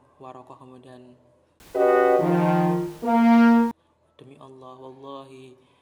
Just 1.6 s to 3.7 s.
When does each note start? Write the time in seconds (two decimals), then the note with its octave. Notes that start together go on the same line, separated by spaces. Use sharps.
1.75 C#4 F#4 G4 B4 D#5
2.19 D#3 F3
3.04 A#3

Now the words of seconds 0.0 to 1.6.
Warokoh kemudian